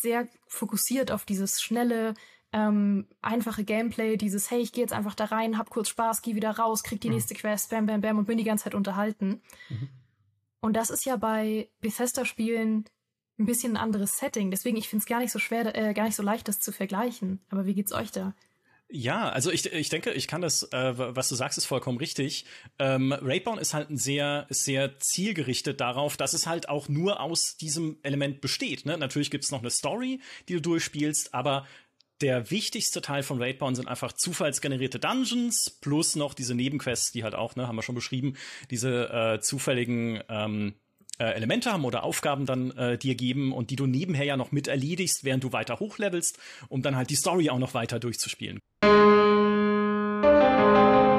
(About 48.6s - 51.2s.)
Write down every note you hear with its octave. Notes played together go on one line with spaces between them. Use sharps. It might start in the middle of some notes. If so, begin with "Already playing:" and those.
G#3
D4
C4
G#3
C4
C4